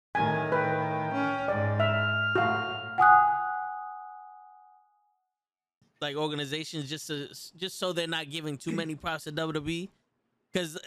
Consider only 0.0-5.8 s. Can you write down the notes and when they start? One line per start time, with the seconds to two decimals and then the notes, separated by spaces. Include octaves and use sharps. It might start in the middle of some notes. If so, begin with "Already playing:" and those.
0.15 A2 D#3 G#5
0.52 B4 G5
1.13 C#4
1.48 G#2 D5
1.80 E5 F6
2.35 A2 F#4 F5
2.98 F#5 G#5 D#6 F#6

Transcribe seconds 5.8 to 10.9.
like organizations just to just so they're not giving too many props to WWE. Because